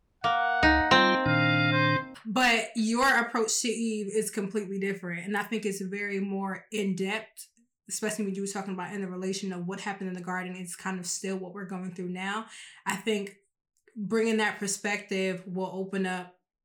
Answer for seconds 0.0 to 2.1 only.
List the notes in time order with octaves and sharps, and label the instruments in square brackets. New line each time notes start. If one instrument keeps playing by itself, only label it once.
[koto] A#3 [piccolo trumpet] F#5
[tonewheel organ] C#2 [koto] D#4
[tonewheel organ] G3 F4 [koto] C4
[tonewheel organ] A#2 D#3 D4 [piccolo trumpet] F5
[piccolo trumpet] C5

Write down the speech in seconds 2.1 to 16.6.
But your approach to Eve is completely different, and I think it's very more in depth especially when you were talking about in the relation of what happened in the garden is kind of still what we're going through now. I think bringing that perspective will open up